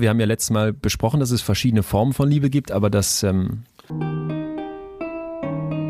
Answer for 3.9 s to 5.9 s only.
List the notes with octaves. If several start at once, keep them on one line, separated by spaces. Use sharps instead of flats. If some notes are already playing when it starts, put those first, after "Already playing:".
Already playing: E2 D#3
G4
D#4
G4
E4
G2 D#3 C#4
D#4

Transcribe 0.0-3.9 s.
Wir haben ja letztes Mal besprochen, dass es verschiedene Formen von Liebe gibt, aber dass ähm,